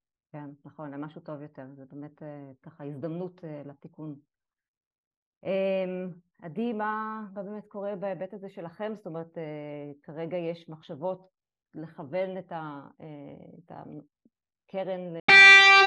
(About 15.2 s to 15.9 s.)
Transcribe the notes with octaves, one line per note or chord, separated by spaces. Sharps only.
G4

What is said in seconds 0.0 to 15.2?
כן, נכון, למשהו טוב יותר, זה באמת אה, ככה הזדמנות אה, לתיקון. עדי, מה, באמת קורה בהיבט הזה שלכם? זאת אומרת, אה, כרגע יש מחשבות לכוון את הקרן